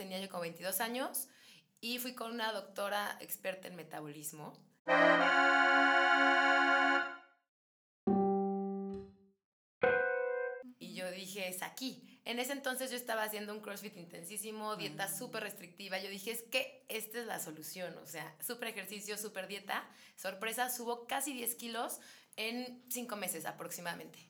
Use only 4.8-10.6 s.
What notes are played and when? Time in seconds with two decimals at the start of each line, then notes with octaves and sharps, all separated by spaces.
4.88 F3 D4 E4 C5 D#5 G5
5.19 C#4 F4 F#5 F6
8.07 G3
9.83 B4 C5 F#5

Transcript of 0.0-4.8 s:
Tenía yo como 22 años y fui con una doctora experta en metabolismo.